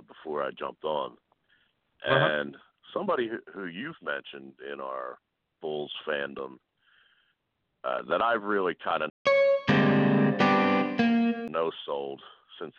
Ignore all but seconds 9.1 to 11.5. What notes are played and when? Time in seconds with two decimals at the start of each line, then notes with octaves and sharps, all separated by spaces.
9.27 C#5
9.69 D3 G3 G#3 A#3 C4 D4
10.40 G3 B3 C4 D4 G4
10.99 A#3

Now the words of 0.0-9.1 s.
before I jumped on, Uh-huh. and somebody who, who you've mentioned in our Bulls fandom uh, that I've really kind of